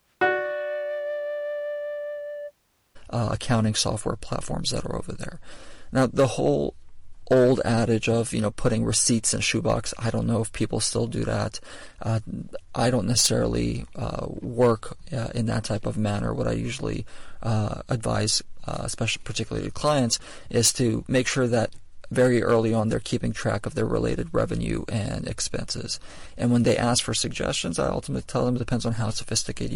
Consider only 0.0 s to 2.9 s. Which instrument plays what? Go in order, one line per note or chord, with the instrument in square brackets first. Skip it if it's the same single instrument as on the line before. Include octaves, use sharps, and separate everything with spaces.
[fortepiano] F#4 [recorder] D5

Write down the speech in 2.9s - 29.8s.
uh, accounting software platforms that are over there. Now, the whole old adage of you know putting receipts in shoebox. I don't know if people still do that. Uh, I don't necessarily uh, work uh, in that type of manner. What I usually uh, advise, uh, especially particularly to clients, is to make sure that very early on they're keeping track of their related revenue and expenses. And when they ask for suggestions, I ultimately tell them it depends on how sophisticated